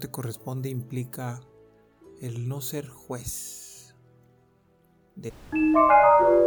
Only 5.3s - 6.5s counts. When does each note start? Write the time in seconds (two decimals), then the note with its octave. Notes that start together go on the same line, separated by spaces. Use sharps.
5.52 D#4 E7
5.74 D#5 E5 C6 D6 C#7
5.89 D5 G#5 F6 F#6 C7 D#7
6.03 D5 A#5 D#6
6.19 F4 G4 B4 D5